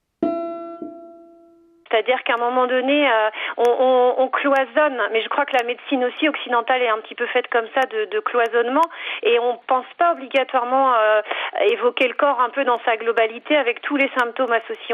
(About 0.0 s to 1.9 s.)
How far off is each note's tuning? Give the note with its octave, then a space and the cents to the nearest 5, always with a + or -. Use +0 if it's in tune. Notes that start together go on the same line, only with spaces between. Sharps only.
E4 +35
E4 +35